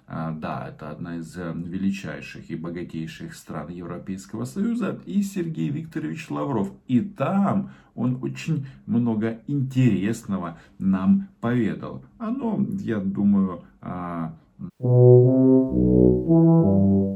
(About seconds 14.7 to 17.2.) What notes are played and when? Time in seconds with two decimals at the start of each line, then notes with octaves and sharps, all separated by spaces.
14.83 B2
15.23 C3
15.71 B1
16.27 E3
16.63 G2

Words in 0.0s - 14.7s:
Э, да, это одна из величайших и богатейших стран Европейского Союза. И Сергей Викторович Лавров. И там он очень много интересного нам поведал. Оно, я думаю, э,